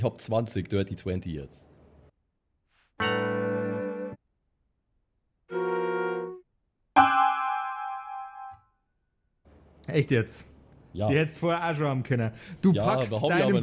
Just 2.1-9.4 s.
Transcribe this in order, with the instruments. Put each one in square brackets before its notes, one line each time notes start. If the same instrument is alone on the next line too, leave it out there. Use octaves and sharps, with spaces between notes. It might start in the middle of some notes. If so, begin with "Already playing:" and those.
[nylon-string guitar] A2 [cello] G3 D4 [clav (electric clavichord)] A3 F#5 A#5 [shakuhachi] B4
[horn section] F3 B3 A#4 [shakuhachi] F#4
[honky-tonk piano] G5 G#5 C6 D6 E6 F#6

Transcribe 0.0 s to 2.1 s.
hab 20 Dirty 20 jetzt.